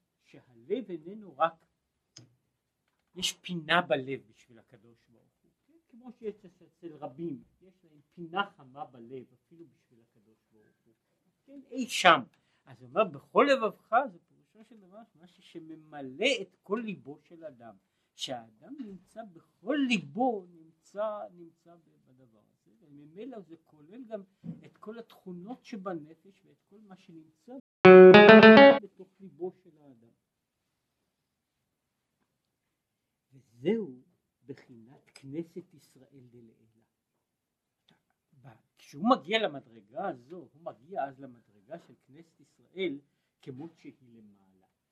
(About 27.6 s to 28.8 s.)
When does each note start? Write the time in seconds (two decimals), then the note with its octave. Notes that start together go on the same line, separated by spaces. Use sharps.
27.85 F#3
28.14 G#3
28.29 A3
28.43 A3
28.57 C#4